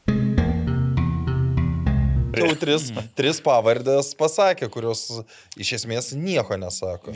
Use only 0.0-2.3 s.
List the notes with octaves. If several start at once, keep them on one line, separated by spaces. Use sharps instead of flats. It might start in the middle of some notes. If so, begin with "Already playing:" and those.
C3 G#3
E2 A#3
C3
E2
C3
E2
C2 G#3
A#2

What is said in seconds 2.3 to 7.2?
bent jau tris, tris pavardės pasakė, kurios iš esmės nieko nesako.